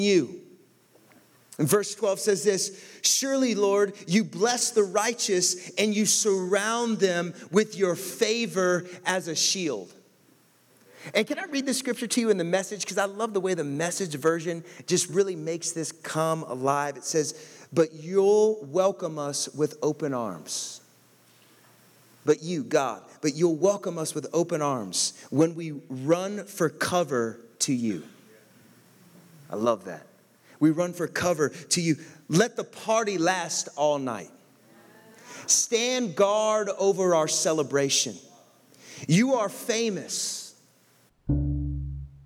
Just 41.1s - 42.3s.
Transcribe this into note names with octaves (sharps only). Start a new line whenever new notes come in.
C#2 C#3 D4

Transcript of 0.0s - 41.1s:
you. And verse 12 says this Surely, Lord, you bless the righteous and you surround them with your favor as a shield. And can I read the scripture to you in the message? Because I love the way the message version just really makes this come alive. It says, But you'll welcome us with open arms. But you, God, but you'll welcome us with open arms when we run for cover to you. I love that. We run for cover to you. Let the party last all night. Stand guard over our celebration. You are famous